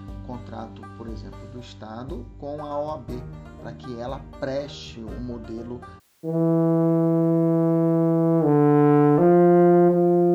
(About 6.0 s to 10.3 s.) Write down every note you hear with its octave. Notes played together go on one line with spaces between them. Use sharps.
E3
D3
F3
F3